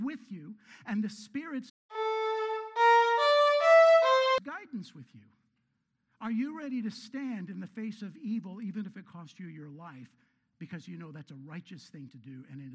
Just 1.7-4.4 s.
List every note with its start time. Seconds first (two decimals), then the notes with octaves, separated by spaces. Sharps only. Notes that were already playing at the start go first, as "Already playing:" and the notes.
1.92 A4
2.77 A#4
3.18 D5
3.61 E5
4.03 C5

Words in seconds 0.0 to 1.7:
with you and the Spirit's